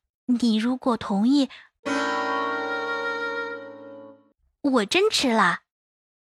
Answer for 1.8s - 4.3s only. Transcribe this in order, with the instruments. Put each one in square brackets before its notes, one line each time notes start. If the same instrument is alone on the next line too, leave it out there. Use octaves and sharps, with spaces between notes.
[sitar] A2 C#4 D4 [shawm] A#4